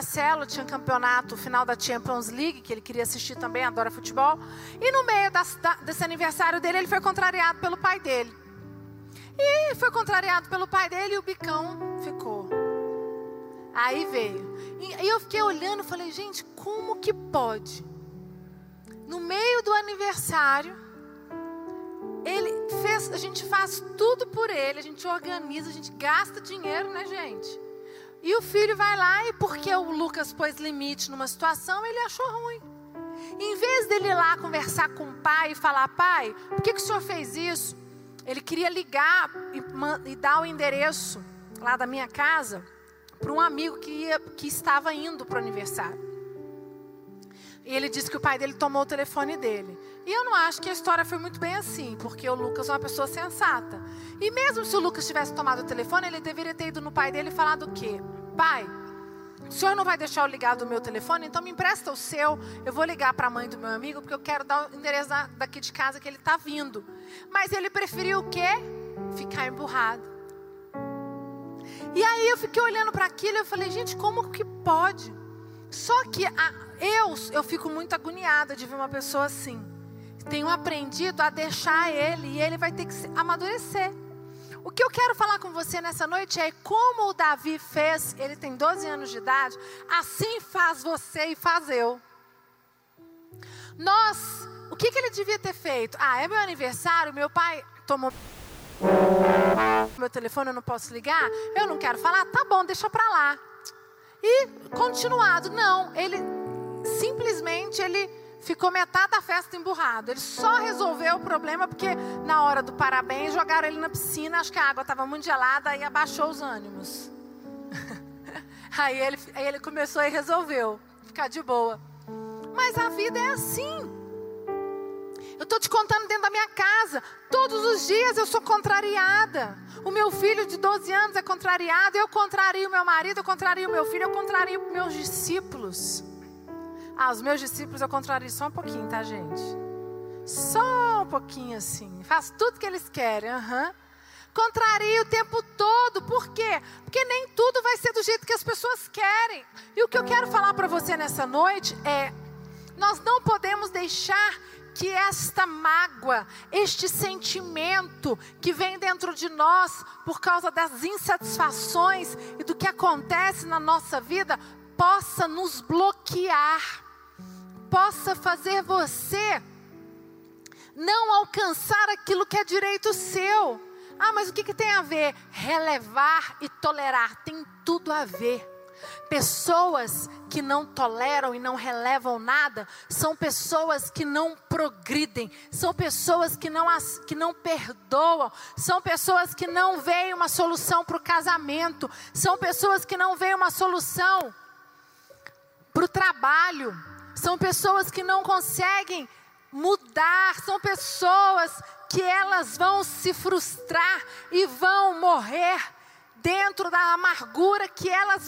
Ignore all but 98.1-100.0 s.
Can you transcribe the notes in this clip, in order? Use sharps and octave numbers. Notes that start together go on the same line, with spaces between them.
G#2 D#3 F#3 G3
E2
A2